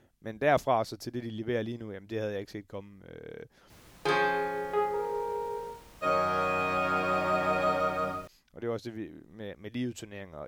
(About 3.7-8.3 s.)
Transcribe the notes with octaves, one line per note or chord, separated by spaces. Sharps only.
F3 C#4 G#4
G#4
A#4
F#2 D#3 C#4 A#4 C#5 D#5